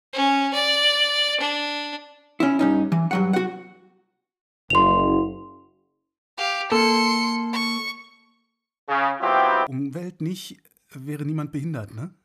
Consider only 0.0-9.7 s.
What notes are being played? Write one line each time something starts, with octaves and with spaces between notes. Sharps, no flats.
C#4
D5
D4
C#4 E4
G2 C#4 D#4
E3
G2 F#3 F#5
F#4 F#5
F#1 C6 F7
G4 F5
A#3 A4 C6 C#7
C#6
C#3
F#3 B3 C4 E4 F4 G4